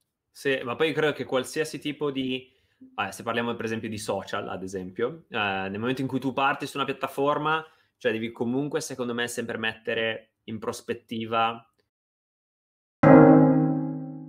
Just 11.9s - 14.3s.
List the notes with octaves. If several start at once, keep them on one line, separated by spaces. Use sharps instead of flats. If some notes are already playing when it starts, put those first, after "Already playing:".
D#3 C4 C#4